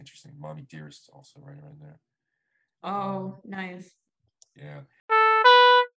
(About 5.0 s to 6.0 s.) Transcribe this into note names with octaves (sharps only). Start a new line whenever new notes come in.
A4
B4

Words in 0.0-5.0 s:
interesting. Mommy Dearest also right around there. Oh, um, nice. Yeah,